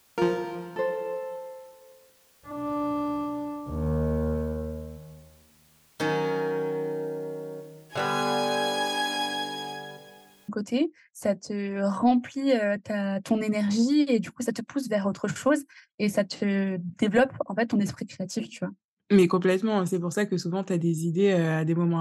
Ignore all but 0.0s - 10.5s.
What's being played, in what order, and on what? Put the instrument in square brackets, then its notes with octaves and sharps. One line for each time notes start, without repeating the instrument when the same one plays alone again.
[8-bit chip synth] F3 A#4 [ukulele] F4
[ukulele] A4 C5
[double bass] D4
D#2
[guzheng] D#3 F#3 C#4
[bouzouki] D3 G3 B3 [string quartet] G#5 G#6